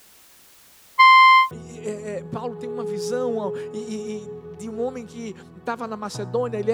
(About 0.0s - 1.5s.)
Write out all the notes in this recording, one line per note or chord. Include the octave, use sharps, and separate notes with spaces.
C6